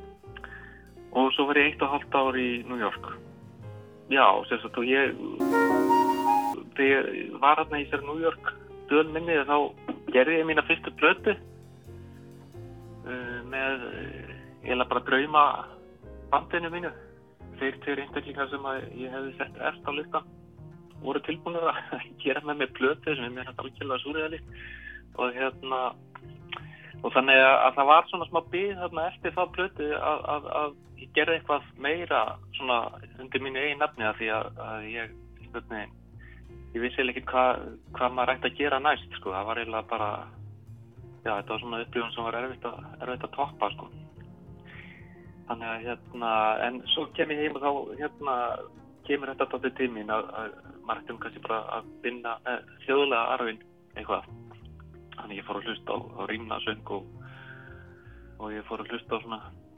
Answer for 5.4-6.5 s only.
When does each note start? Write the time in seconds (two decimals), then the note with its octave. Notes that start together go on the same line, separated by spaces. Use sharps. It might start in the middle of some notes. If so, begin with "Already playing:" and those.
Already playing: C#4 D#4 F4 F#4
5.51 A#4
5.70 D#4 F#4
5.89 A#5
6.08 A#5
6.26 G#5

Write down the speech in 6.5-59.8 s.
þegar ég var hérna í sér New York dölminni þá gerði ég mína fyrstu blötu uh, með eiginlega bara drauma bandinu mínu. Þeir tveir einstaklingar sem ég hefði sett eftir á listan voru tilbúinir að gera með mig blötu sem er mér hægt algjörlega súriðali og hérna og þannig að það var svona smá byggð þarna eftir þá blötu að, að, að ég gerði eitthvað meira svona undir mínu eigin nafni að því að, að ég spurni, ég vissi ekki hvað hva maður ætti að gera næst sko, það var eiginlega bara já, þetta var svona upplifun sem var erfitt að, erfitt að toppa sko. Þannig að hérna, en svo kem ég heim og þá hérna kemur þetta tóttið til mín að, að maður ætti um kannski bara að binna eh, þjóðlega arfin eitthvað. Þannig ég fór að hlusta á, á rýmnasöng og, og ég fór að hlusta á svona